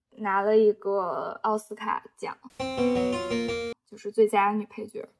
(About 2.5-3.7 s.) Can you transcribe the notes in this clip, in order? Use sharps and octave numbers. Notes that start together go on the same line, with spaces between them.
C4
B2
F#3
F4
A#3
A#3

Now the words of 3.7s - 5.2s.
就是最佳女配角。